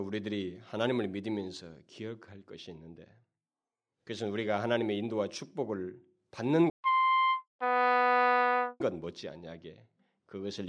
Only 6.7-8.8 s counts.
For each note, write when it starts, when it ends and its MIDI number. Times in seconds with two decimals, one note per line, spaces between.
6.85 7.37 84
7.63 8.68 59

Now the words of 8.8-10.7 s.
것 못지않게 그것을